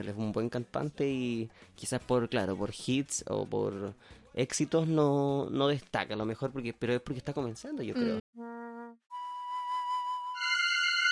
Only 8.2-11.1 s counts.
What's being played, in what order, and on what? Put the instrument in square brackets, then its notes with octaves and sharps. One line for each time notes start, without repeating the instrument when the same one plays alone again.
[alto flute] A#3
B5
[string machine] F6 F#6 C7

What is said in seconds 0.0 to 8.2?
Él es un buen cantante y quizás por, claro, por hits o por éxitos no, no destaca a lo mejor, porque pero es porque está comenzando, yo creo